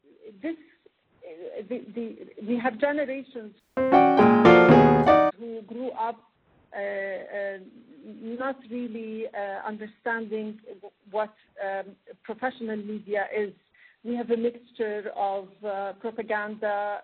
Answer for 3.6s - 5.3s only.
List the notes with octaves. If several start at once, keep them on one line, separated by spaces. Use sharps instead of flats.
C4
C#4 F#4 D5 F#5 G5
A#2 G#3 G5
F3 A#3 F4 F#4 A4 D5
D#2 B2 B3 G#4
D#4 D5 F#5